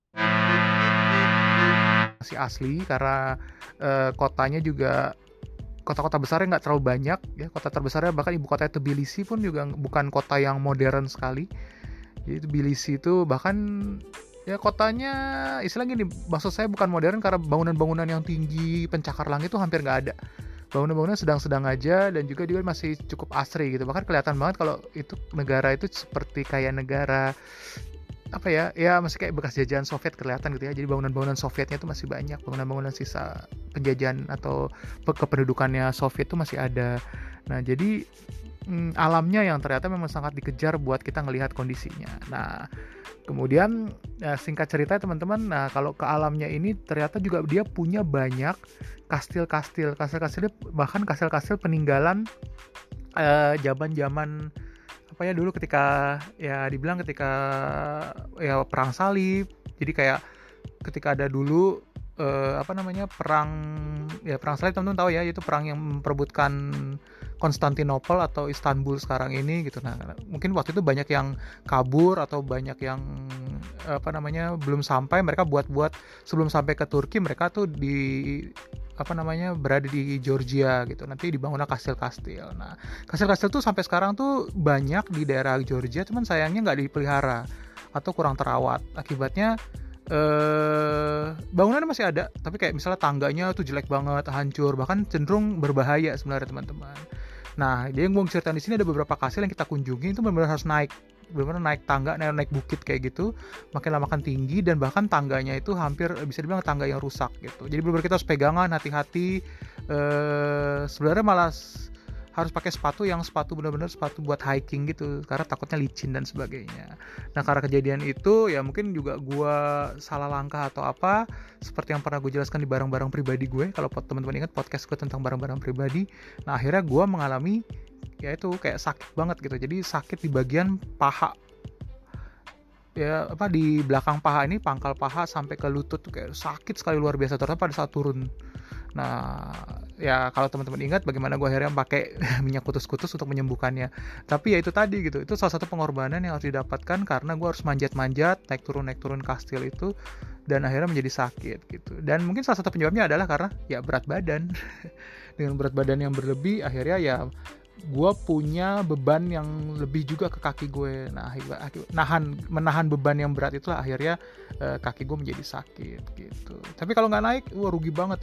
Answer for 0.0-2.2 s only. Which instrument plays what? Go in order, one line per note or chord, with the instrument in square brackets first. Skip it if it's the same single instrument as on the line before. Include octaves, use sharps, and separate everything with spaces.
[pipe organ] A2 F3 A3 E4
F4
A4
G4
F4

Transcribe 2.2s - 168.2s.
masih asli karena uh, kotanya juga kota-kota besarnya nggak terlalu banyak ya. Kota terbesarnya bahkan ibu kota Tbilisi pun juga bukan kota yang modern sekali. Jadi Tbilisi itu bahkan ya kotanya istilahnya gini maksud saya bukan modern karena bangunan-bangunan yang tinggi pencakar langit itu hampir nggak ada. Bangunan-bangunan sedang-sedang aja dan juga juga masih cukup asri gitu. Bahkan kelihatan banget kalau itu negara itu seperti kayak negara apa ya ya masih kayak bekas jajahan Soviet kelihatan gitu ya. Jadi bangunan-bangunan Sovietnya itu masih banyak. Bangunan-bangunan sisa penjajahan atau kependudukannya Soviet itu masih ada. Nah jadi hmm, alamnya yang ternyata memang sangat dikejar buat kita ngelihat kondisinya. Nah kemudian ya, singkat cerita teman-teman nah kalau ke alamnya ini ternyata juga dia punya banyak kastil-kastil. Kastil-kastil bahkan kastil-kastil peninggalan uh, zaman-zaman apa ya dulu ketika ya dibilang ketika ya perang salib. Jadi kayak ketika ada dulu eh, apa namanya perang ya perang salib teman-teman tahu ya itu perang yang memperebutkan Konstantinopel atau Istanbul sekarang ini gitu. Nah mungkin waktu itu banyak yang kabur atau banyak yang apa namanya belum sampai. Mereka buat-buat sebelum sampai ke Turki mereka tuh di apa namanya berada di Georgia gitu. Nanti dibangunlah kastil-kastil. Nah kastil-kastil tuh sampai sekarang tuh banyak di daerah Georgia cuman sayangnya nggak dipelihara atau kurang terawat. Akibatnya eh bangunannya masih ada tapi kayak misalnya tangganya tuh jelek banget hancur bahkan cenderung berbahaya sebenarnya teman-teman. Nah jadi yang gue ceritain di sini ada beberapa kastil yang kita kunjungi itu benar-benar harus naik benar-benar naik tangga naik naik bukit kayak gitu makin lama makin tinggi dan bahkan tangganya itu hampir bisa dibilang tangga yang rusak gitu. Jadi benar-benar kita harus pegangan hati-hati eh, sebenarnya malah harus pakai sepatu yang sepatu benar-benar sepatu buat hiking gitu karena takutnya licin dan sebagainya. Nah karena kejadian itu ya mungkin juga gue salah langkah atau apa seperti yang pernah gue jelaskan di barang-barang pribadi gue. Kalau teman-teman ingat podcast gue tentang barang-barang pribadi. Nah akhirnya gue mengalami ya itu kayak sakit banget gitu. Jadi sakit di bagian paha. Ya apa di belakang paha ini pangkal paha sampai ke lutut tuh kayak sakit sekali luar biasa. Terutama pada saat turun. Nah ya kalau teman-teman ingat bagaimana gue akhirnya pakai minyak kutus-kutus untuk menyembuhkannya. Tapi ya itu tadi gitu. Itu salah satu pengorbanan yang harus didapatkan karena gue harus manjat-manjat naik turun naik turun kastil itu dan akhirnya menjadi sakit gitu. Dan mungkin salah satu penyebabnya adalah karena ya berat badan. Dengan berat badan yang berlebih akhirnya ya gue punya beban yang lebih juga ke kaki gue. Nah nahan menahan beban yang berat itulah akhirnya uh, kaki gue menjadi sakit gitu. Tapi kalau nggak naik wah rugi banget